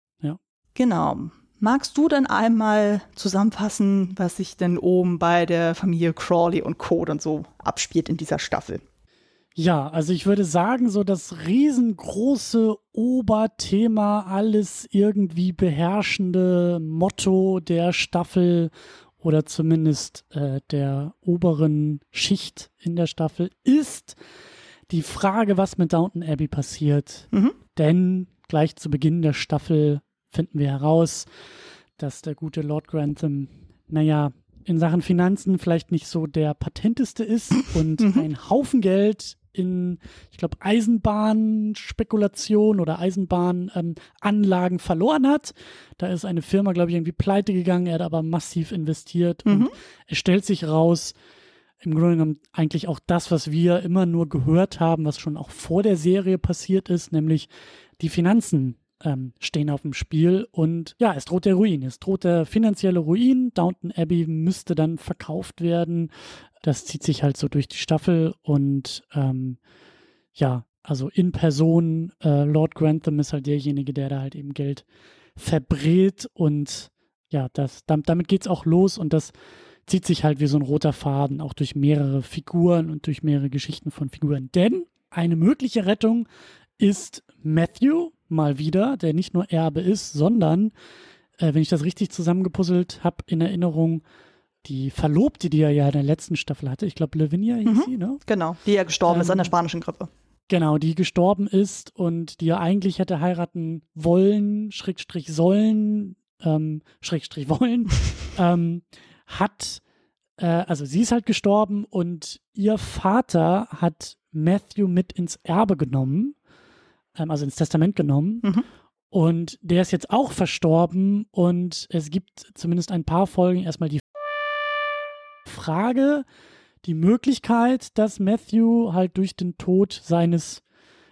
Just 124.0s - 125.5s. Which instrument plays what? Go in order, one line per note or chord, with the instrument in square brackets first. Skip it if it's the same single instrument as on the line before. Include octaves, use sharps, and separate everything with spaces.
[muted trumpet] D5